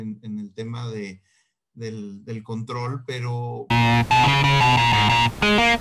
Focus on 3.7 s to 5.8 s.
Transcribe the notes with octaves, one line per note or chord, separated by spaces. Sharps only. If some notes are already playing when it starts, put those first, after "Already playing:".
Already playing: A#2
B2
D#3
C#3
C#3
B2
A#2
G#2
A#2
G#3
A#3